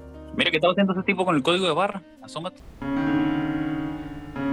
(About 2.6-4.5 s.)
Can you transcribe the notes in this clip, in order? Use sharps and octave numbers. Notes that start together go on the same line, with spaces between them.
C#3
D#3
D3
C#3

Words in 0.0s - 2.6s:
Mira, ¿qué estaba haciendo ese tipo con el código de barra? Asómate